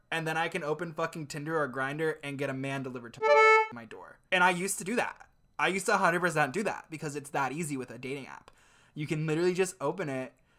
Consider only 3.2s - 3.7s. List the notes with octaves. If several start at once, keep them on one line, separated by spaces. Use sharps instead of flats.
A4
D5
A4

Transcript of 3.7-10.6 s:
my door. And I used to do that. I used to 100% do that because it's that easy with a dating app. You can literally just open it,